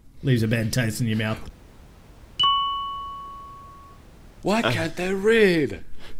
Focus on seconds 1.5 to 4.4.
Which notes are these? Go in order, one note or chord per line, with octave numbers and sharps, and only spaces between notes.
C#6 F#7